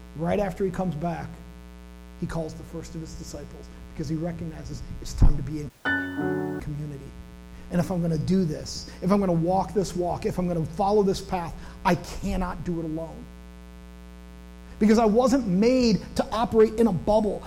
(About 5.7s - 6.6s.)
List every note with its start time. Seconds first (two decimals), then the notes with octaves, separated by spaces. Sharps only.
5.85 F#2 F#6 A6
6.17 D3 F#3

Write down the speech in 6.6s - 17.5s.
community. And if I'm going to do this, if I'm going to walk this walk, if I'm going to follow this path, I cannot do it alone because I wasn't made to operate in a bubble.